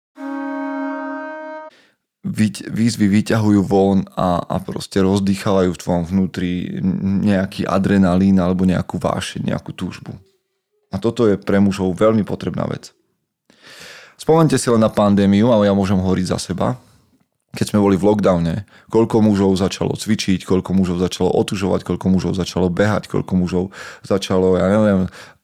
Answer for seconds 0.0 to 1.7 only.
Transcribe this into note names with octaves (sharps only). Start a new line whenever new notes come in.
C#4 D#4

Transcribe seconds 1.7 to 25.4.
výzvy vyťahujú von a, a proste rozdýchavajú v tvojom vnútri nejaký adrenalín alebo nejakú vášeň, nejakú túžbu. A toto je pre mužov veľmi potrebná vec. Spomente si len na pandémiu, ale ja môžem hovoriť za seba. Keď sme boli v lockdowne, koľko mužov začalo cvičiť, koľko mužov začalo otužovať, koľko mužov začalo behať, koľko mužov začalo, ja neviem,